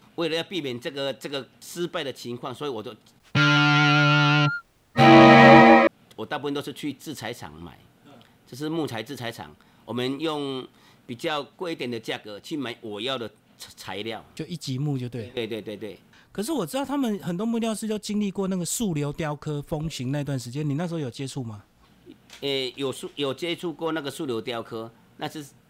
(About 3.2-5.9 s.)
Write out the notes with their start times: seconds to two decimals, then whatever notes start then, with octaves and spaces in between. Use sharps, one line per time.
3.36 D3 F6
4.99 C#2 A#3 E4 C#5 D#5 G5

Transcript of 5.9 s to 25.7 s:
我大部分都是去制材厂买，这是木材制材厂，我们用比较贵一点的价格去买我要的材料，就一级木就对。对对对对。可是我知道他们很多木雕师都经历过那个树流雕刻风行那段时间，你那时候有接触吗？呃，有树有接触过那个树流雕刻，那是